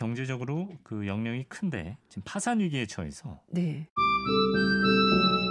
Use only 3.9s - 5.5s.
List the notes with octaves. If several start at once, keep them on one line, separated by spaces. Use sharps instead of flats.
C2 D6
C3 G3 D4 A4 E6
C2 G6
C3 G3 D4 A4 E6
B1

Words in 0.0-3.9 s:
경제적으로 그 영향이 큰데 지금 파산 위기에 처해서 네.